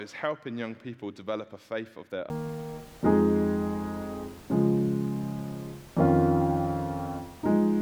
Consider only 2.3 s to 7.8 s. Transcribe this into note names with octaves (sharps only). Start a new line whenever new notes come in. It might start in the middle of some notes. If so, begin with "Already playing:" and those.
Already playing: D#3 A#3
F2 F3 G#3 D#4 G#4
C#3 F3 G#3
F2 D#3 C#4 F4
F3 G#3 D#4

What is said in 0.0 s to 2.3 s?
is helping young people develop a faith of their